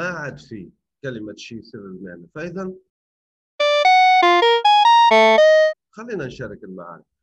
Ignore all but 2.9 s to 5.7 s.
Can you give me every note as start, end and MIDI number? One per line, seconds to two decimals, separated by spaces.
3.60 3.80 74
3.85 4.18 78
4.22 4.40 65
4.42 4.57 70
4.65 4.83 80
4.85 5.08 82
5.11 5.36 57
5.38 5.67 75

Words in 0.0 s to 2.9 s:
عاد في كلمة شيء سر المهنة. فإذا